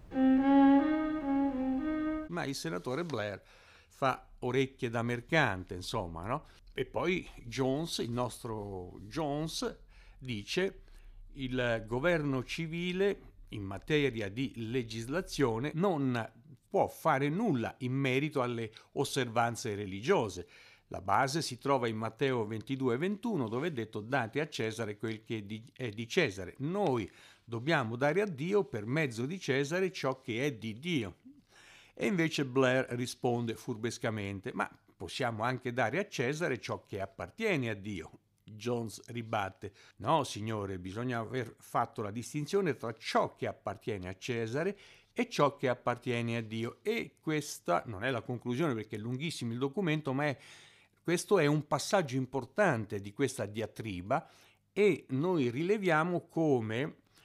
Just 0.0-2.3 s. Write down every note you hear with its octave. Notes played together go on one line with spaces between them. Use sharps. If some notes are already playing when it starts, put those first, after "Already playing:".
C4
C#4
D#4
C#4
C4
D#4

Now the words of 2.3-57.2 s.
Ma il senatore Blair fa orecchie da mercante, insomma, no? E poi Jones, il nostro Jones, dice il governo civile in materia di legislazione non può fare nulla in merito alle osservanze religiose. La base si trova in Matteo 22 21 dove è detto date a Cesare quel che è di Cesare. Noi dobbiamo dare a Dio per mezzo di Cesare ciò che è di Dio. E invece Blair risponde furbescamente ma possiamo anche dare a Cesare ciò che appartiene a Dio. Jones ribatte, no signore, bisogna aver fatto la distinzione tra ciò che appartiene a Cesare e ciò che appartiene a Dio. E questa non è la conclusione perché è lunghissimo il documento, ma è, questo è un passaggio importante di questa diatriba e noi rileviamo come